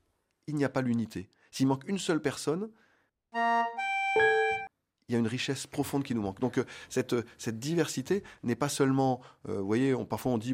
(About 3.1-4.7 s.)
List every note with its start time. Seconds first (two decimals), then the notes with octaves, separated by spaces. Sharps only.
3.34 A#3 A#5
3.78 G5
4.16 A4 G#6